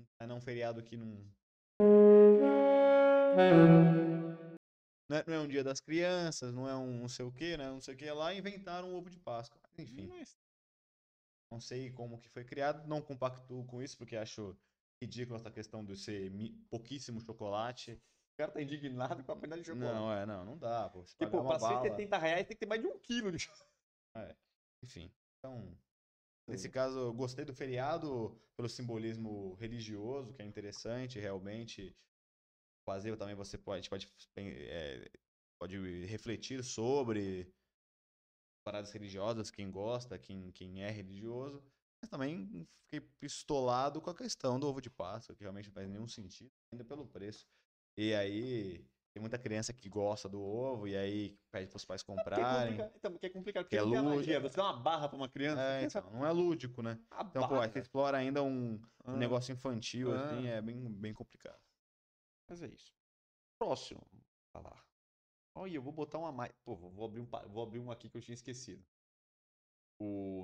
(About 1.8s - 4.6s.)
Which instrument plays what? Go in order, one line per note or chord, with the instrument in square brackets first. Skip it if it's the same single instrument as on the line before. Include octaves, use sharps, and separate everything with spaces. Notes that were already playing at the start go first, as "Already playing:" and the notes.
Already playing: [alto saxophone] G#3
C#4
F#3
E3
E3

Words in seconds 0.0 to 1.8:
é não um feriado que não.